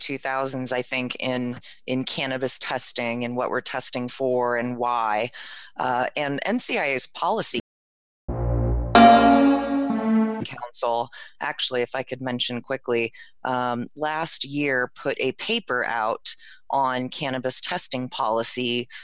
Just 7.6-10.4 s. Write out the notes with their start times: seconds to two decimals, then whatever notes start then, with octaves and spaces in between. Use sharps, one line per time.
8.28 A#1
8.95 A#3 C#4
9.90 A3